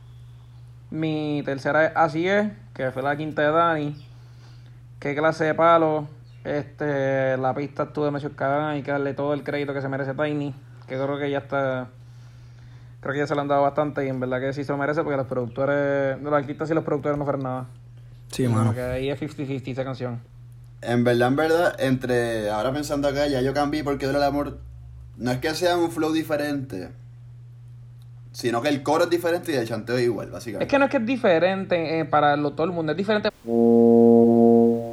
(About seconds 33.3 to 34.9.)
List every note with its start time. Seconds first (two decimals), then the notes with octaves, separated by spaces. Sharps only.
33.47 A#2
34.26 A#2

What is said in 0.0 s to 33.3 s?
Mi tercera es Así es, que fue la quinta de Dani. Qué clase de palo. Este, la pista estuvo demasiado cagada y que darle todo el crédito que se merece Tiny. Que creo que ya está. Creo que ya se lo han dado bastante y en verdad que sí se lo merece porque los productores, los artistas y los productores no fueron nada. Sí, mano. que ahí es 50-50 esa canción. En verdad, en verdad, entre. Ahora pensando acá, Ya Yo Cambié porque duele el amor. No es que sea un flow diferente. Sino que el coro es diferente y el chanteo es igual, básicamente. Es que no es que es diferente eh, para lo, todo el mundo, es diferente